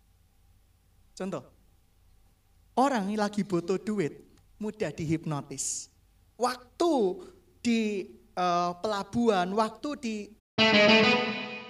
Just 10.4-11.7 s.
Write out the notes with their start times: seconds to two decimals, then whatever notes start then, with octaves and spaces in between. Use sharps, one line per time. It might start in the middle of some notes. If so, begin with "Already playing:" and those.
10.59 A3
10.74 G#3
10.88 A3
11.03 B3